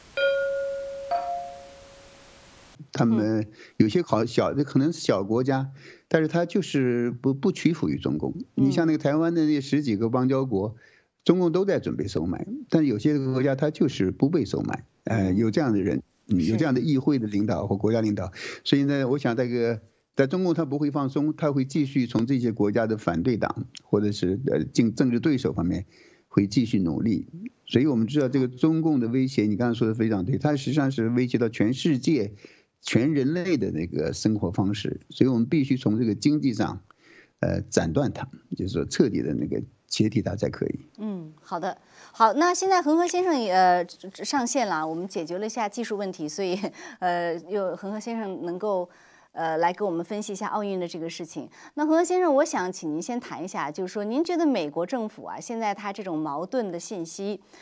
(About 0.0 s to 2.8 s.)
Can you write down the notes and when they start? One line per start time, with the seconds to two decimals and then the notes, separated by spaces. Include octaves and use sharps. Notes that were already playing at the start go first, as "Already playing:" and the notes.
0.17 C#5
1.11 F5